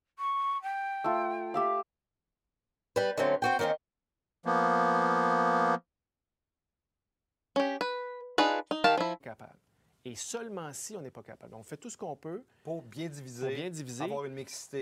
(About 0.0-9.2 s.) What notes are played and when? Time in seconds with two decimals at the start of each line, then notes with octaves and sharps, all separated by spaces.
0.18 C#6
0.62 G5
1.04 A3 F4
1.54 G4 E5 F5
2.96 G3 B4
3.17 D3 F#3 A3 C4 C#4
3.42 C4 F#4 G5
3.59 D#3 A#3 C4 C#4 D#4
4.46 F3 A#3 B3
7.56 C#4 G4
7.81 B4
8.38 D4 D#4 F4 G#4 B4
8.71 D#4
8.84 D#3 G4 F5 A5
8.97 F3 E4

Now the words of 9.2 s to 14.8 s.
capable, et seulement si on n'est pas capable, on fait tout ce qu'on peut pour bien diviser, pour bien diviser, avoir une mixité.